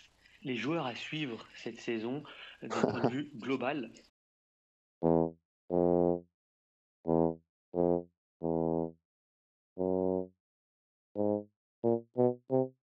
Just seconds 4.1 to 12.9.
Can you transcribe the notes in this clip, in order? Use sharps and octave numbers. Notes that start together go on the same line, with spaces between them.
E2
F2
E2
F2
E2
F#2
G#2
A#2
B2
C3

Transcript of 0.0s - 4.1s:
les joueurs à suivre cette saison d'un point de vue global